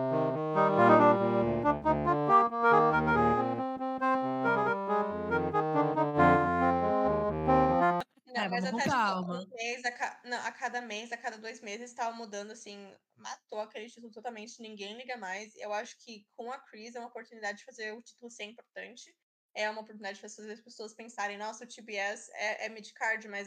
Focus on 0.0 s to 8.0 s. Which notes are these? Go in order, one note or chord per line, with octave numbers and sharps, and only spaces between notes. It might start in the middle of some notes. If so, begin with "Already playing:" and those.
Already playing: C3
D#3
D#3
G3 D#4
A#2 F4
D#4
G3 D4
A#2
D2
D2 D4
D2 D#4
D3 F4
A#3 G4
A#3
A#4
D#3 G#4
D#2 A#4
A#4
A#2 G#4
C4
C4
C4
C4 C5
C3
G3 A#4
G#4
G3 A#4
G#3 G#4
F2
D#3 A#4
D#3 G#4
D3 D4
D3 D#4
F2 F4
F2
C4
G#3
D#2
D#2
C4
F3
F4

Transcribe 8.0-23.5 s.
Não, é, mas até calma. Tipo, um mês, a, ca... não, a cada mês, a cada dois meses, estava mudando, assim, matou aquele título totalmente, ninguém liga mais. Eu acho que com a Chris é uma oportunidade de fazer o título ser importante é uma oportunidade de fazer as pessoas pensarem, nossa, o TBS é, é mid-card, mas